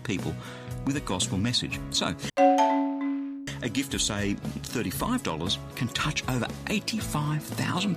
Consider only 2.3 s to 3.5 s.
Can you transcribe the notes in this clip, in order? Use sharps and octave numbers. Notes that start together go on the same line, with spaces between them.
C#4 C#5 F#5
E5 A5
C#4
C#4